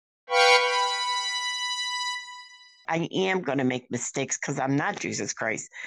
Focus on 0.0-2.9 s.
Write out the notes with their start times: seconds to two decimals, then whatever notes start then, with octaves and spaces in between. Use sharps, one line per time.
0.30 B4 F5 G5 B5 C#6
0.61 B5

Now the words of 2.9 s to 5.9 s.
I am going to make mistakes because I'm not Jesus Christ.